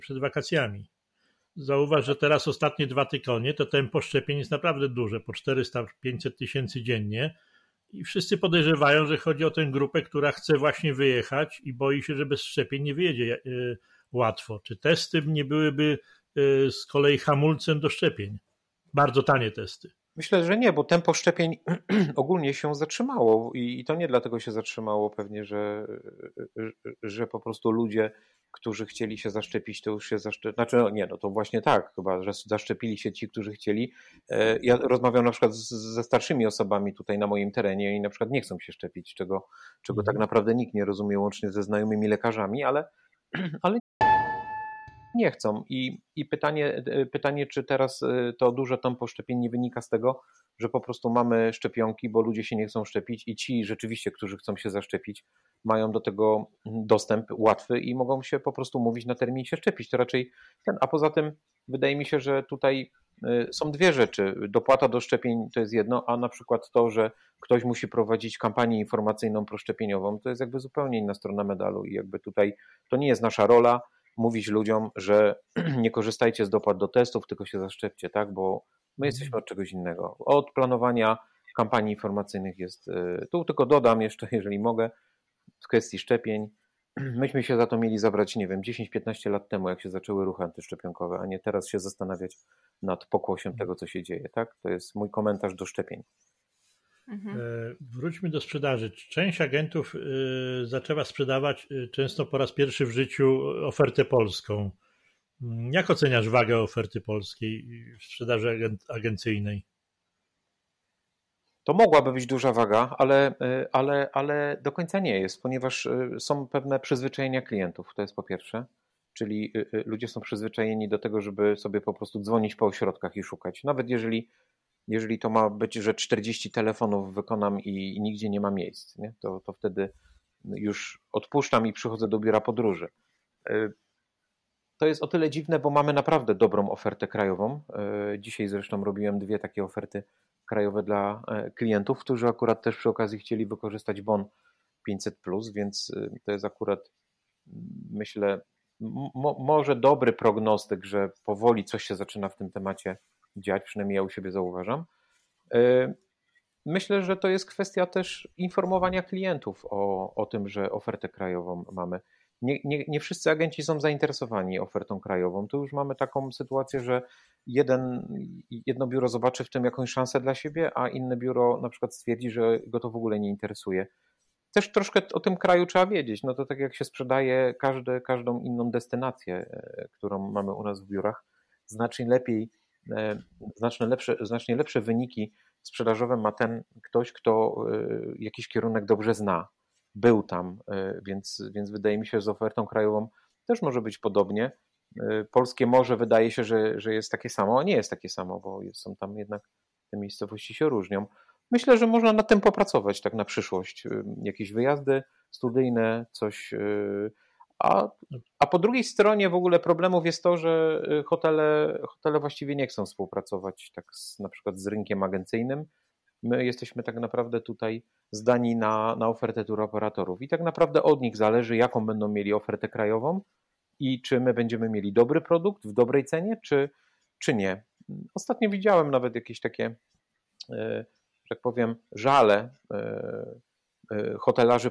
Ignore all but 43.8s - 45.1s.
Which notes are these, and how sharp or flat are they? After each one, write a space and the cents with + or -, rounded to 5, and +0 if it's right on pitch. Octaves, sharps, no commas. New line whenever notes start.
A5 -30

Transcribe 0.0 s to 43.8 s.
przed wakacjami. Zauważ, że teraz ostatnie dwa tygodnie to tempo szczepień jest naprawdę duże, po 400-500 tysięcy dziennie. I wszyscy podejrzewają, że chodzi o tę grupę, która chce właśnie wyjechać i boi się, że bez szczepień nie wyjedzie e, łatwo. Czy testy nie byłyby e, z kolei hamulcem do szczepień? Bardzo tanie testy. Myślę, że nie, bo tempo szczepień ogólnie się zatrzymało i to nie dlatego się zatrzymało pewnie, że, że po prostu ludzie którzy chcieli się zaszczepić, to już się zaszczepili. Znaczy, no nie, no to właśnie tak, chyba, że zaszczepili się ci, którzy chcieli. E, ja rozmawiam na przykład z, ze starszymi osobami tutaj na moim terenie i na przykład nie chcą się szczepić, czego, czego tak mhm. naprawdę nikt nie rozumie, łącznie ze znajomymi lekarzami, ale, ale